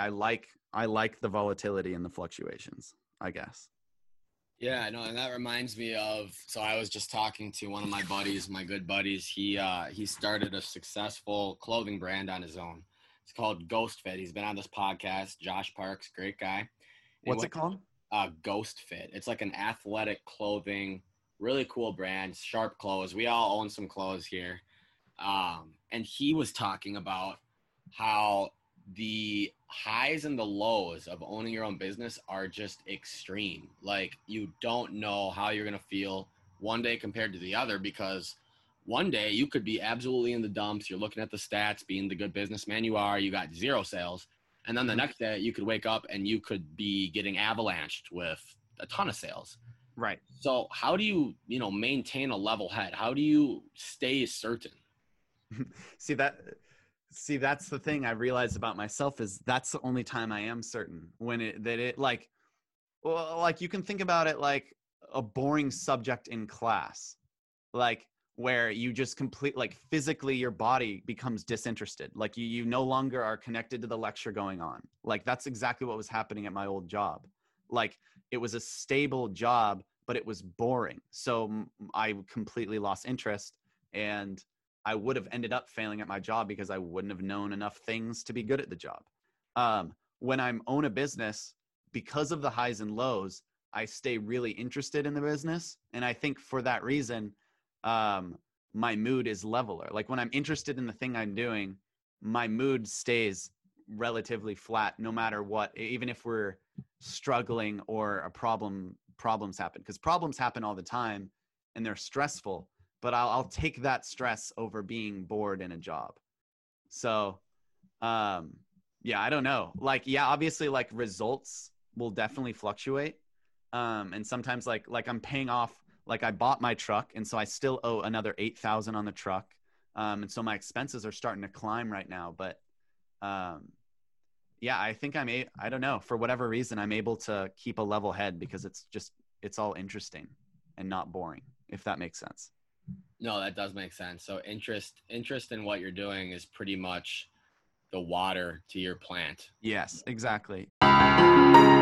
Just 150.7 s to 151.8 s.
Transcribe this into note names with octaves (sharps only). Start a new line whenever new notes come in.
C#2 B5
C#2
F3 B5
C#3
G#3 A#5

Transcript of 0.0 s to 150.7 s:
I like I like the volatility and the fluctuations. I guess. Yeah, I know, and that reminds me of. So I was just talking to one of my buddies, my good buddies. He uh, he started a successful clothing brand on his own. It's called Ghost Fit. He's been on this podcast. Josh Parks, great guy. What's what- it called? uh, Ghost Fit. It's like an athletic clothing, really cool brand, sharp clothes. We all own some clothes here. Um, and he was talking about how the highs and the lows of owning your own business are just extreme. Like you don't know how you're going to feel one day compared to the other because one day you could be absolutely in the dumps. You're looking at the stats, being the good businessman you are, you got zero sales. And then the mm-hmm. next day you could wake up and you could be getting avalanched with a ton of sales. Right. So how do you, you know, maintain a level head? How do you stay certain? See that see that's the thing I realized about myself is that's the only time I am certain when it that it like well like you can think about it like a boring subject in class. Like where you just complete like physically your body becomes disinterested. Like you you no longer are connected to the lecture going on. Like that's exactly what was happening at my old job. Like it was a stable job but it was boring. So i completely lost interest and i would have ended up failing at my job because i wouldn't have known enough things to be good at the job. Um, when i'm own a business because of the highs and lows i stay really interested in the business and i think for that reason um, my mood is leveler. Like when I'm interested in the thing I'm doing, my mood stays relatively flat no matter what, even if we're struggling or a problem problems happen. Because problems happen all the time and they're stressful but I'll, I'll take that stress over being bored in a job. So um yeah i don't know. Like yeah obviously like results will definitely fluctuate. Um and sometimes like like i'm paying off like I bought my truck and so I still owe another 8,000 on the truck. Um, and so my expenses are starting to climb right now, but um, yeah, I think I'm a, I don't know, for whatever reason, I'm able to keep a level head because it's just, it's all interesting and not boring, if that makes sense. No, that does make sense. So interest interest in what you're doing is pretty much the water to your plant. Yes, exactly.